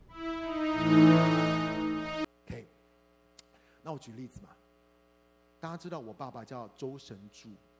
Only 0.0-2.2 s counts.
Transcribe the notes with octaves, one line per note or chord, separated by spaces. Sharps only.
E4
D#4
A2 E3
D#4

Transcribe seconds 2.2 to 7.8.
，OK？那我举例子嘛，大家知道我爸爸叫周神助，